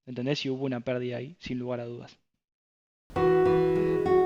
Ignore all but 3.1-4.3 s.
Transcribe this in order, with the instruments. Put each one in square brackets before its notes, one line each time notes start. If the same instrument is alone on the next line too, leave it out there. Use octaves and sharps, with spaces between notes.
[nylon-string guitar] E3 [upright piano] F#4
[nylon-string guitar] E3
G#3
F#4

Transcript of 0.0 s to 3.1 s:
¿Entendés? Y hubo una pérdida ahí, sin lugar a dudas.